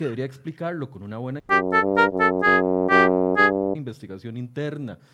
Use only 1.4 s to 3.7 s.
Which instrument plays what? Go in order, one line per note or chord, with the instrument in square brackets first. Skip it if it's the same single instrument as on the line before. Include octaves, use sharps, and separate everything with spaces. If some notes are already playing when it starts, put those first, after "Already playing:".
[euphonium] F#2 [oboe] G4
[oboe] A4
[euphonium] G2
[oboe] A#4
[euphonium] F#2
[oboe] A4
[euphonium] F#2 [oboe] G#4
[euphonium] F#2 [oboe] G4
[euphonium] G2 [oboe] G#4